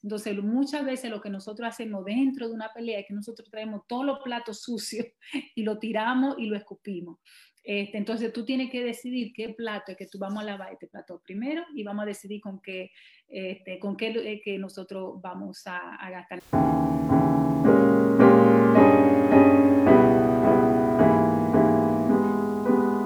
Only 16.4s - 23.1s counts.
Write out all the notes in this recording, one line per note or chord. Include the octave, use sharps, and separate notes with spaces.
D#2 C#3 E3
D#2 C#3 E3
A#2 G#3 C#4 G4 A#4
A#2 G#3 C#4 G4 A#4
G2 G3 C#4 G#4 D#5
G2 G3 C#4 G#4 D#5
C#2 B2 G3 B3 E4
C#2 B2 G3 B3 E4
G#2 E3 A#3 E4 G4
G#2 E3 A#3 E4 G4
G#3 B3 G4 B4
G#3 B3 G4 B4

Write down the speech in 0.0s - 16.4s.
Entonces, muchas veces lo que nosotros hacemos dentro de una pelea es que nosotros traemos todos los platos sucios y lo tiramos y lo escupimos. Este, entonces tú tienes que decidir qué plato es que tú vamos a lavar este plato primero y vamos a decidir con qué, este, con qué eh, que nosotros vamos a, gastar.